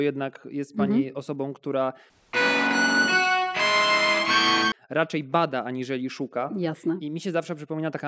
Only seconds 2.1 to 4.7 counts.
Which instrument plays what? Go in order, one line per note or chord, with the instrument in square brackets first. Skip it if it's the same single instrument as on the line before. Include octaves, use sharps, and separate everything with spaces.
[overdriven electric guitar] F#2 A#2 [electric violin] B4
[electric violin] F#6
[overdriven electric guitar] F#4
[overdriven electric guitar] G#3 E4 [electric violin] C6
[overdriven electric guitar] A2 B3 [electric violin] C#6 G6